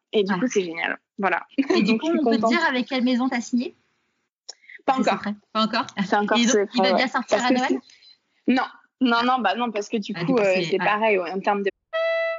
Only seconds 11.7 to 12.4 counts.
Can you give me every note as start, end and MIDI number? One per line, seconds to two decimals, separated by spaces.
11.94 12.35 76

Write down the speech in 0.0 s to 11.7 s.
Et du coup, c'est génial. Voilà. Et du coup, on peut dire avec quelle maison t'as signé? Pas encore. Pas encore? C'est encore. il va bien sortir à Noël? Non, non, non, bah non, parce que du ah, coup, euh, c'est pareil en termes de